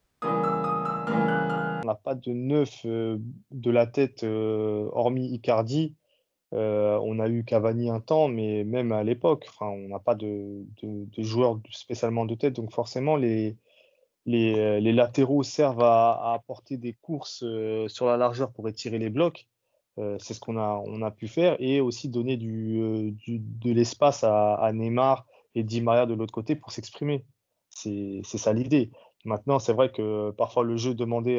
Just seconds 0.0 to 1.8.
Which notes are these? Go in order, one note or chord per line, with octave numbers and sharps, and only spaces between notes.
C#3 E3 G3 A#3 D#6
E6
D#6
E6
C#3 E3 G3 A#3 F6
F#6
F6